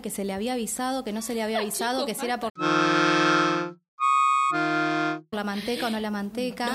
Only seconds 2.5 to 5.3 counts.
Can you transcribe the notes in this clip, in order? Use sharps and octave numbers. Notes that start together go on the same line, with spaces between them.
D#3 F3 E6
C#6 D#6
D#3 F4